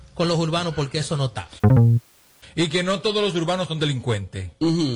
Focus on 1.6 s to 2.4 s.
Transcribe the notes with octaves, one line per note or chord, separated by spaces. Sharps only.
G#2
C3
A#2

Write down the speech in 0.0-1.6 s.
con los urbanos, porque eso no está.